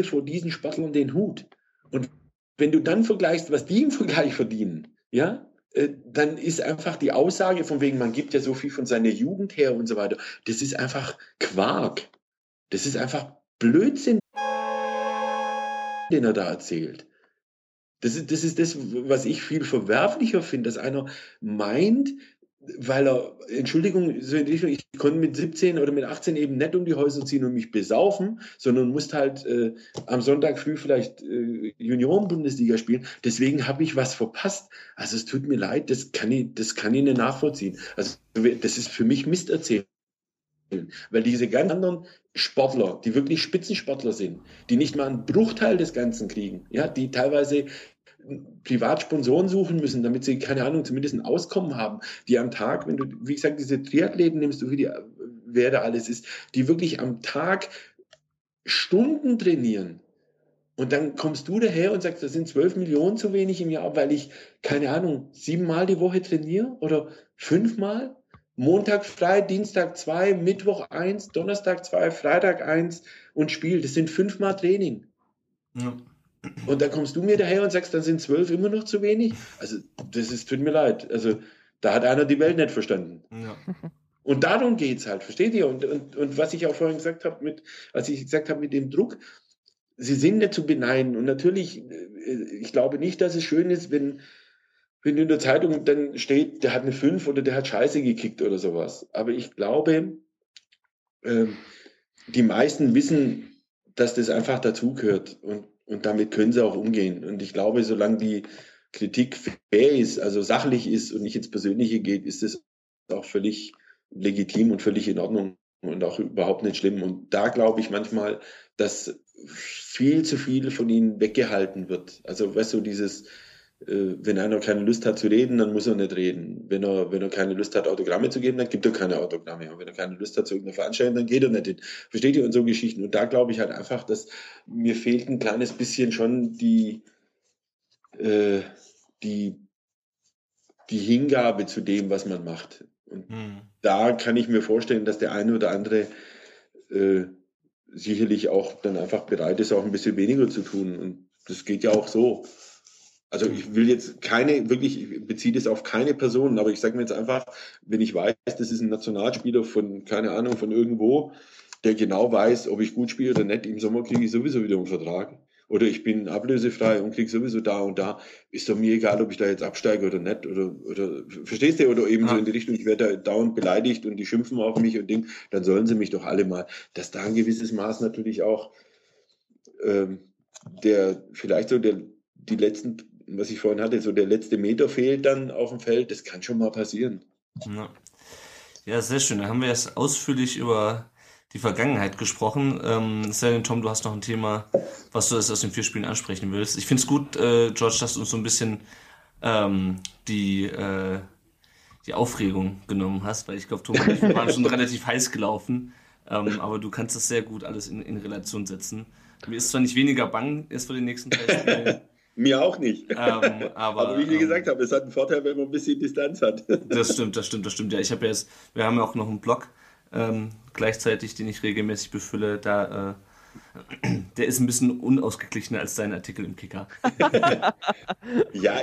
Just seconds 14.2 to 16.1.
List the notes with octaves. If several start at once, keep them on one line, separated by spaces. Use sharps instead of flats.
A3 C5 C#5 G#5